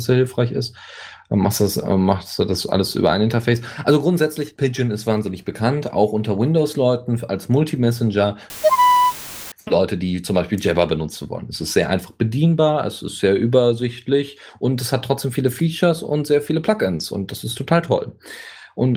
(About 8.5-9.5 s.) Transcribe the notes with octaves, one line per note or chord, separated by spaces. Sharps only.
D#5
C6
B5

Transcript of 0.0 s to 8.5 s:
sehr hilfreich ist. Dann machst, das, äh, machst du das alles über ein Interface. Also grundsätzlich, Pigeon ist wahnsinnig bekannt, auch unter Windows-Leuten als Multi-Messenger,